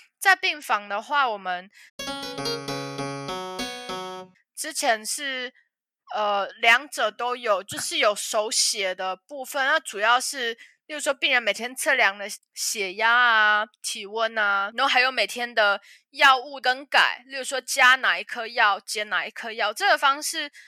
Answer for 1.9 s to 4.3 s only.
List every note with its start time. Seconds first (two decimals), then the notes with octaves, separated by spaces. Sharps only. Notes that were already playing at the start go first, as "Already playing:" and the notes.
1.99 C#5
2.07 C#4
2.23 B4
2.38 C#3
2.45 A#4
2.68 C#3 B4
2.98 C#3
3.29 F#3
3.59 B3 C#5
3.89 F#3